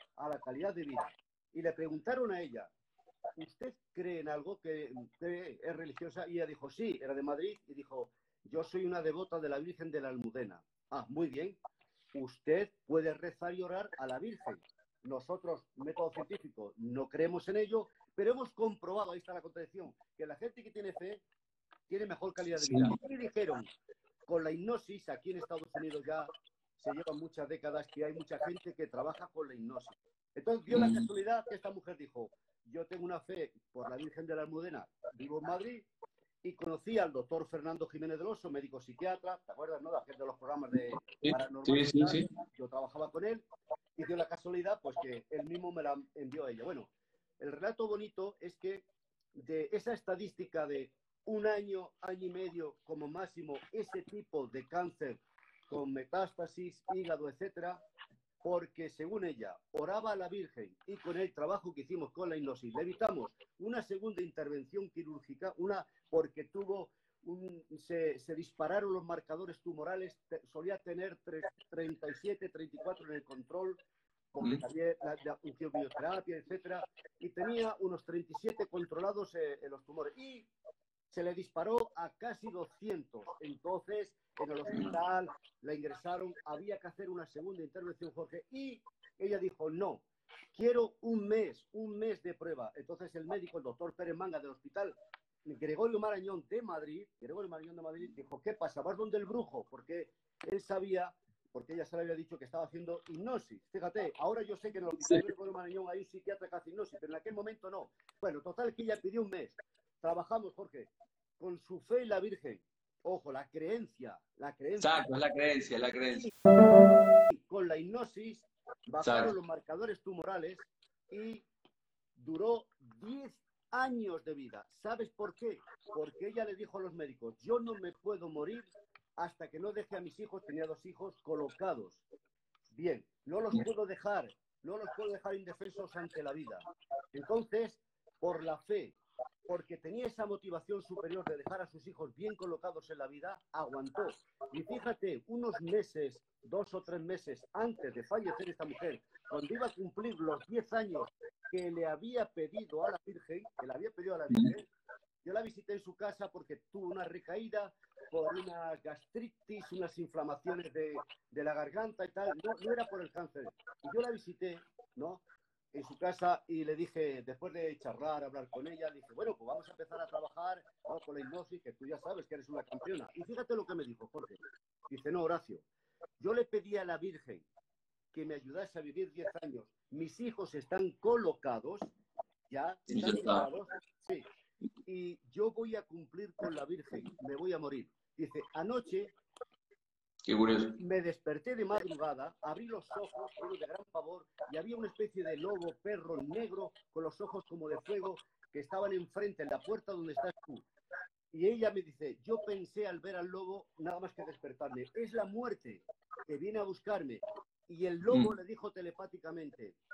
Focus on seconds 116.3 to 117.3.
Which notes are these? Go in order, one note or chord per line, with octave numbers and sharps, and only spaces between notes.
G3 E5
A3
G3